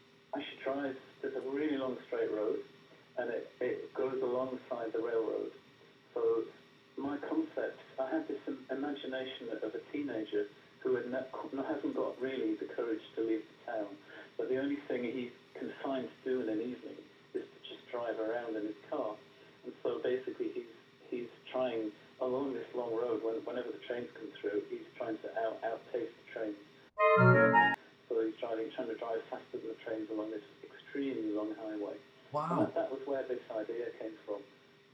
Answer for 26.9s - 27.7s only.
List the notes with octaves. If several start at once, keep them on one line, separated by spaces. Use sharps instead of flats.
A4 D#5 C6
B2 F#3 F6
A#3 C#4 E4 A4 A#4 C#5
G#5 A#5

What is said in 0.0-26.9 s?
I should drive. There's a really long straight road, and it, it goes alongside the railroad. So my concept, I had this imagination of a teenager who had ne- hasn't got really the courage to leave the town, but the only thing he can find to do in an evening is to just drive around in his car. And so basically he's, he's trying along this long road, when, whenever the trains come through, he's trying to out, outpace the trains.